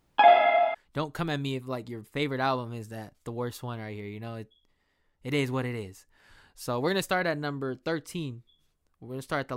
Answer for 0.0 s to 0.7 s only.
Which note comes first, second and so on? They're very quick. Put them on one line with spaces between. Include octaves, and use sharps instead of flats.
G#5 F5 E5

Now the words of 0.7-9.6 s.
don't come at me if like your favorite album is that the worst one right here. You know it it is what it is. So we're gonna start at number 13. We're gonna start at the